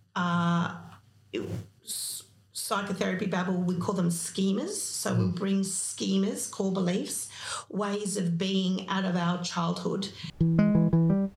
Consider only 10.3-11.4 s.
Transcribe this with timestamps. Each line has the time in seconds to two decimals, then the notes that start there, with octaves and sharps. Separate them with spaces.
10.40 E3
10.59 G#3
10.75 E3
10.93 E3
11.10 G3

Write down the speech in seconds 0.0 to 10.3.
uh, it- psychotherapy babble we call them schemas. So we'll bring schemas, core beliefs, ways of being out of our childhood,